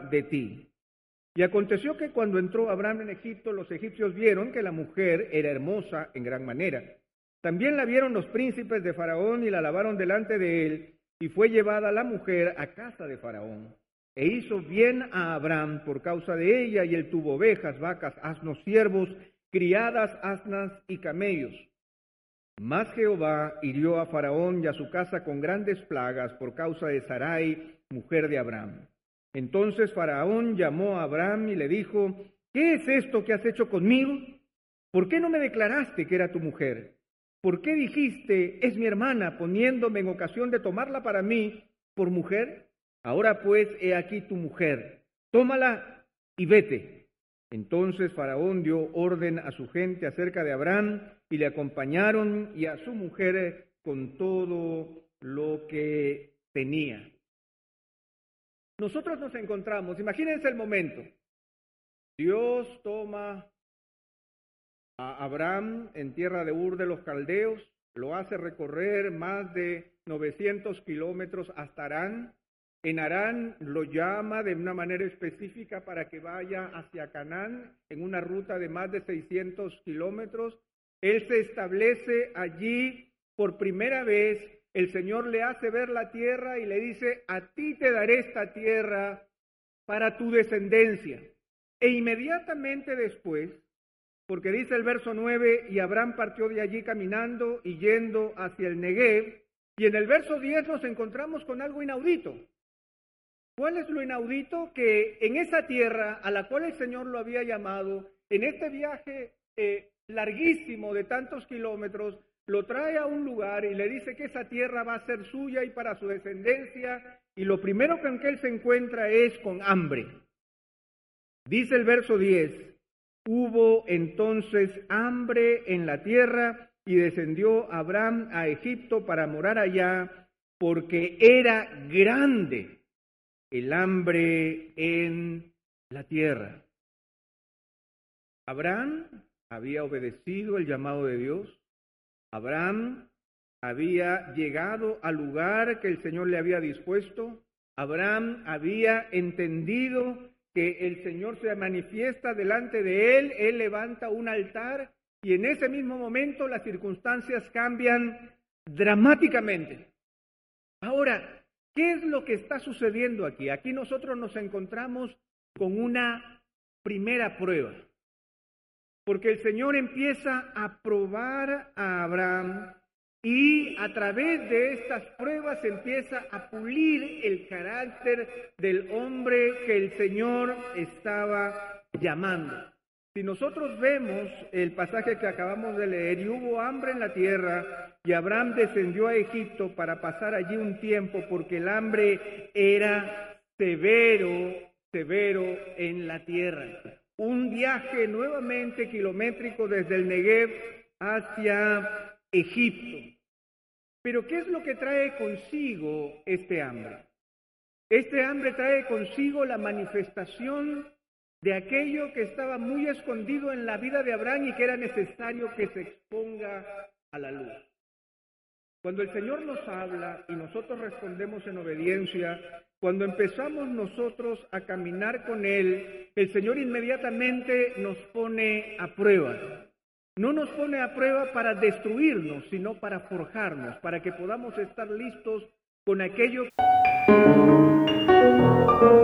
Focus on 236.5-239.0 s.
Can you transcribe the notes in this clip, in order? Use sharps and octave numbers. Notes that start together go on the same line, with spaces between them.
F#5
D7
G#3
D3
D#4
F7
F#4
B3
E1
D6
A#3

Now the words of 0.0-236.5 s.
de ti. Y aconteció que cuando entró Abraham en Egipto, los egipcios vieron que la mujer era hermosa en gran manera. También la vieron los príncipes de Faraón y la lavaron delante de él, y fue llevada la mujer a casa de Faraón. E hizo bien a Abraham por causa de ella, y él tuvo ovejas, vacas, asnos, siervos, criadas, asnas y camellos. Mas Jehová hirió a Faraón y a su casa con grandes plagas por causa de Sarai, mujer de Abraham. Entonces Faraón llamó a Abraham y le dijo, ¿qué es esto que has hecho conmigo? ¿Por qué no me declaraste que era tu mujer? ¿Por qué dijiste, es mi hermana, poniéndome en ocasión de tomarla para mí por mujer? Ahora pues, he aquí tu mujer, tómala y vete. Entonces Faraón dio orden a su gente acerca de Abraham y le acompañaron y a su mujer con todo lo que tenía. Nosotros nos encontramos, imagínense el momento, Dios toma a Abraham en tierra de Ur de los Caldeos, lo hace recorrer más de 900 kilómetros hasta Arán. En Arán lo llama de una manera específica para que vaya hacia Canaán en una ruta de más de 600 kilómetros. Él se establece allí por primera vez el Señor le hace ver la tierra y le dice, a ti te daré esta tierra para tu descendencia. E inmediatamente después, porque dice el verso 9, y Abraham partió de allí caminando y yendo hacia el Negev, y en el verso 10 nos encontramos con algo inaudito. ¿Cuál es lo inaudito? Que en esa tierra a la cual el Señor lo había llamado, en este viaje eh, larguísimo de tantos kilómetros, lo trae a un lugar y le dice que esa tierra va a ser suya y para su descendencia, y lo primero con que él se encuentra es con hambre. Dice el verso 10, hubo entonces hambre en la tierra y descendió Abraham a Egipto para morar allá, porque era grande el hambre en la tierra. Abraham había obedecido el llamado de Dios, Abraham había llegado al lugar que el Señor le había dispuesto. Abraham había entendido que el Señor se manifiesta delante de él, él levanta un altar y en ese mismo momento las circunstancias cambian dramáticamente. Ahora, ¿qué es lo que está sucediendo aquí? Aquí nosotros nos encontramos con una primera prueba. Porque el Señor empieza a probar a Abraham y a través de estas pruebas empieza a pulir el carácter del hombre que el Señor estaba llamando. Si nosotros vemos el pasaje que acabamos de leer, y hubo hambre en la tierra, y Abraham descendió a Egipto para pasar allí un tiempo, porque el hambre era severo, severo en la tierra un viaje nuevamente kilométrico desde el Negev hacia Egipto. Pero ¿qué es lo que trae consigo este hambre? Este hambre trae consigo la manifestación de aquello que estaba muy escondido en la vida de Abraham y que era necesario que se exponga a la luz. Cuando el Señor nos habla y nosotros respondemos en obediencia, cuando empezamos nosotros a caminar con Él, el Señor inmediatamente nos pone a prueba. No nos pone a prueba para destruirnos, sino para forjarnos, para que podamos estar listos con aquello